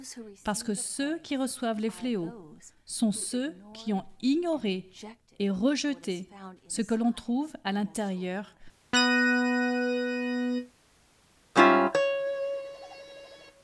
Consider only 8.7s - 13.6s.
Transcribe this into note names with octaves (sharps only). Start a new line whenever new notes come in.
B3 F#6 A#6 D#7
G#2 G3 C#4 F4 E5
C#5